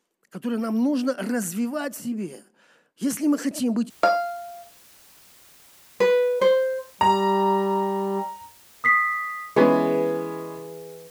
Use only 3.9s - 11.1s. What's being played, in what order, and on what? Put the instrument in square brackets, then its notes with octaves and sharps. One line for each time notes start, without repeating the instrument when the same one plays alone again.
[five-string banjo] F5
[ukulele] B4
C5
[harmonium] G3 [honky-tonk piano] A#5
[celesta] D#6 B6 C7
[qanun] E3 [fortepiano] G#3 B3 C#4 [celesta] G#4 G#5